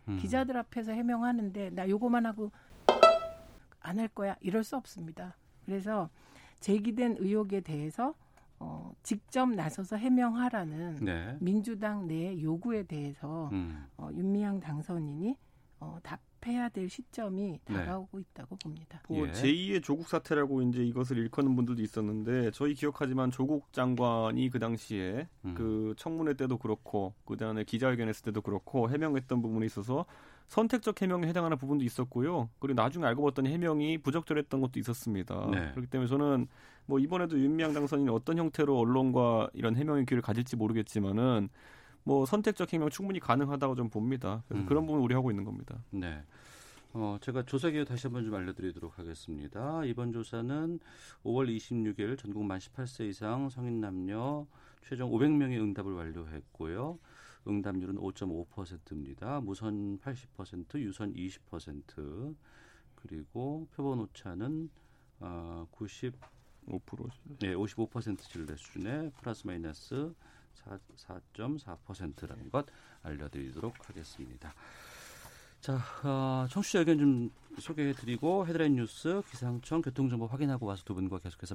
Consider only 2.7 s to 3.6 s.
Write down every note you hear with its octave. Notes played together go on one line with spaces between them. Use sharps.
C5
E5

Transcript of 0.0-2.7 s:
음. 기자들 앞에서 해명하는데 나 요거만 하고